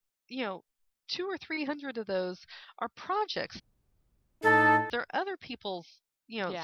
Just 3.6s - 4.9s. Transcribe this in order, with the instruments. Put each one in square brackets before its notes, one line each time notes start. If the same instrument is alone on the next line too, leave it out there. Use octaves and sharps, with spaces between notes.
[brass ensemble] A2 D#4 A5 [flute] A4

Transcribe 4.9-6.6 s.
They're other people's. You know, Yeah.